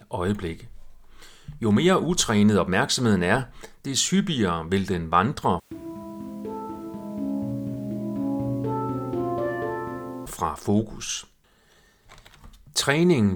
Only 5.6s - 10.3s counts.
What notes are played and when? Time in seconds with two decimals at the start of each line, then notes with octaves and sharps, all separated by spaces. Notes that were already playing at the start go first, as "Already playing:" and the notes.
5.71 E4
5.96 G#3
6.20 C4
6.45 A4
6.69 E4
6.94 G#3
7.18 C#4
7.42 B2
7.67 G#3
7.91 E4
8.16 C#4
8.40 B2
8.64 A4
8.89 C4
9.13 F4
9.38 D5
9.62 A4
9.87 C4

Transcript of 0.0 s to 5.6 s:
øjeblik. Jo mere utrænet opmærksomheden er, des hyppigere vil den vandre